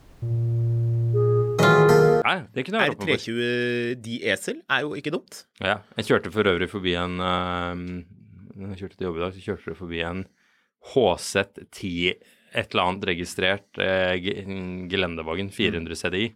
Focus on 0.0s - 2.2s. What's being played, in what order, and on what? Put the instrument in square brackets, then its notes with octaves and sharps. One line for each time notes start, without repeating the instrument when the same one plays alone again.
[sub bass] A#2
[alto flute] G#4
[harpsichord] A2 E3 F#3 [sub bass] D#3 [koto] F4 D#5 [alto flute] G#4
[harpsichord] A#3 G4 A4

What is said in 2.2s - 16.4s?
Ja, det kunne jeg vært på. R320 De Esel er jo ikke dumt. Ja, jeg kjørte for øvrig forbi en uh, Jeg kjørte til jobb i dag, så kjørte jeg forbi en HZ10 et eller annet registrert eh, gelendevagen 400 CDI.